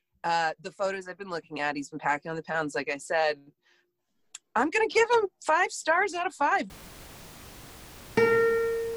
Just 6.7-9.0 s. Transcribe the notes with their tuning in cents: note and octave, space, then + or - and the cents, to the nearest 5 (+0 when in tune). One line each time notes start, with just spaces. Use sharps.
A#4 -25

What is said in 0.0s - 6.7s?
uh, the photos I've been looking at, he's been packing on the pounds. Like I said, I'm gonna give him five stars out of five.